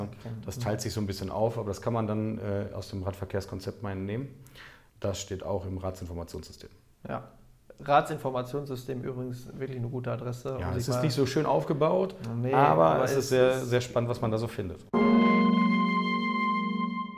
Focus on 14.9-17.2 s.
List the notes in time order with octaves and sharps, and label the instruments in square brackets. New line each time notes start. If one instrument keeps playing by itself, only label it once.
[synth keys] F#3 G#3 A#3 [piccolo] C6